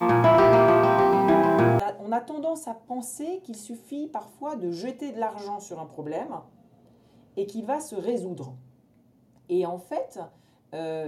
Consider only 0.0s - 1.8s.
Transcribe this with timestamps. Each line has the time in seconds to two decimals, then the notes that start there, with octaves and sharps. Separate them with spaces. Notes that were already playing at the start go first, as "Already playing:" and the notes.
Already playing: F3 A#3
0.09 A#2
0.24 E4
0.38 G4
0.53 A#3
0.68 F3
0.83 C4
0.98 G4
1.13 G3
1.28 E3
1.43 C4
1.58 A#2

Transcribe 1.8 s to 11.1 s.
a, on a tendance à penser qu'il suffit parfois de jeter de l'argent sur un problème et qu'il va se résoudre. Et en fait, euh,